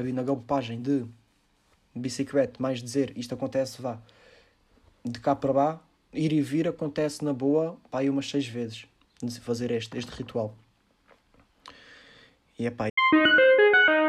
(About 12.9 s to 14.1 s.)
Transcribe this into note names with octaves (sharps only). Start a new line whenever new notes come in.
C6
D#4
F#6
C5
G#4
F#5
D#4